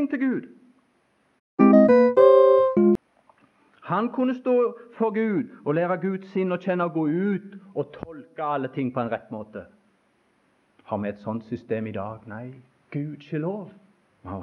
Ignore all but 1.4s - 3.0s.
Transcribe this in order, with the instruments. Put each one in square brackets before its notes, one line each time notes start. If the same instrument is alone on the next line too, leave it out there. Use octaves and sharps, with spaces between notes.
[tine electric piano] G#3 C4 E4 [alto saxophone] G4
[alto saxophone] D#5
[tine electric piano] A#3 [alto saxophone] B4
[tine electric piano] G4 C#5 [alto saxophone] C5
[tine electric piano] G#3 F4